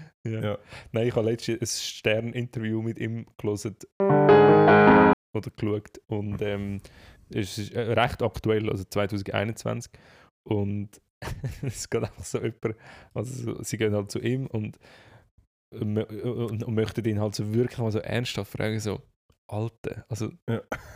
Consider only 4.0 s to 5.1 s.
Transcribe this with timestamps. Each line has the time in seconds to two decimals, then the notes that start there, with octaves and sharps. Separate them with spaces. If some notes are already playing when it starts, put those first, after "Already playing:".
Already playing: G3
4.09 D3
4.29 G#2 G#4
4.48 D#3
4.68 G#2
4.87 F2